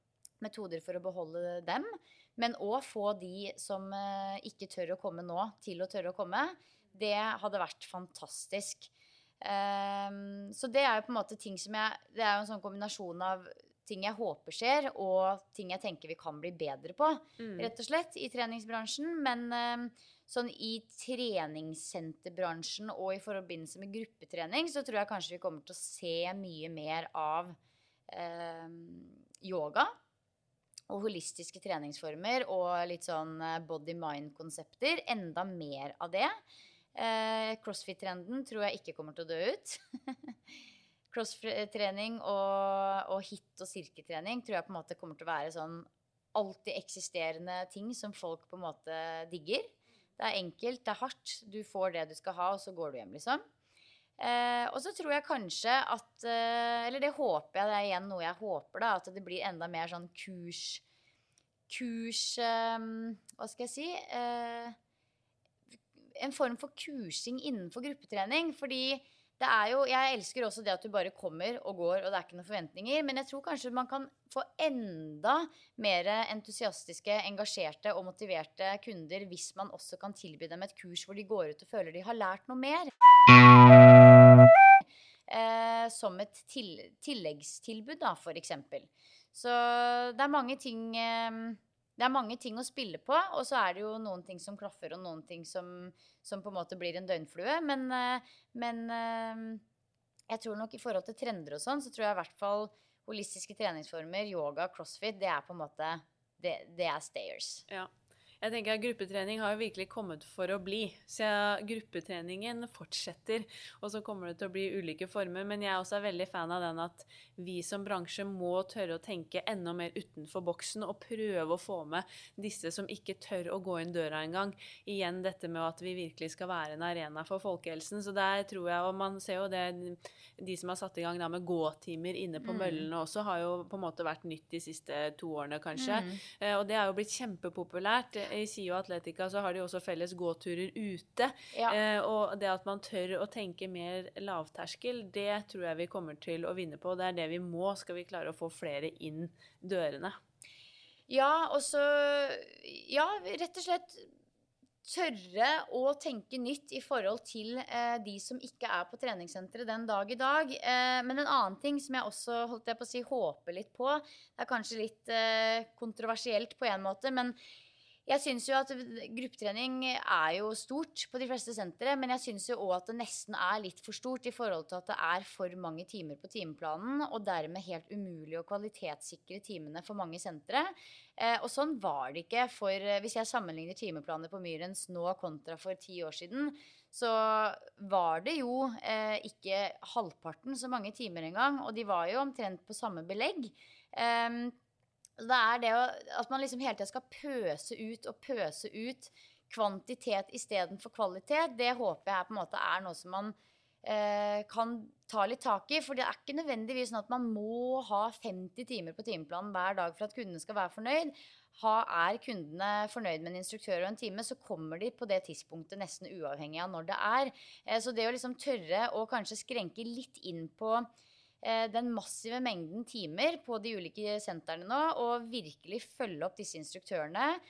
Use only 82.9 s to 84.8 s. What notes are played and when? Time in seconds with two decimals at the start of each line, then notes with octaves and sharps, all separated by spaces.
83.02 B5
83.28 B2 C#6
83.42 C#6
83.55 B5
83.69 E5
84.37 E5
84.55 G5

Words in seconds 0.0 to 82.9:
metoder for å beholde dem, men òg få de som eh, ikke tør å komme nå, til å tørre å komme, det hadde vært fantastisk. Um, så det er jo på en måte ting som jeg Det er jo en sånn kombinasjon av ting jeg håper skjer, og ting jeg tenker vi kan bli bedre på, mm. rett og slett, i treningsbransjen. Men um, sånn i treningssenterbransjen og i forbindelse med gruppetrening, så tror jeg kanskje vi kommer til å se mye mer av um, yoga. Og holistiske treningsformer og litt sånn eh, body-mind-konsepter. Enda mer av det. Eh, Crossfit-trenden tror jeg ikke kommer til å dø ut. Crossfit-trening og, og, hit- og sirketrening tror jeg på en måte kommer til å være sånn alltid eksisterende ting som folk på en måte digger. Det er enkelt, det er hardt. Du får det du skal ha, og så går du hjem, liksom. Eh, og så tror jeg kanskje at eh, Eller det håper jeg, det er igjen noe jeg håper, da. At det blir enda mer sånn kurs Kurs eh, Hva skal jeg si? En form for kursing innenfor gruppetrening. Fordi det er jo Jeg elsker også det at du bare kommer og går, og det er ikke noen forventninger. Men jeg tror kanskje man kan få enda mer entusiastiske, engasjerte og motiverte kunder hvis man også kan tilby dem et kurs hvor de går ut og føler de har lært noe mer.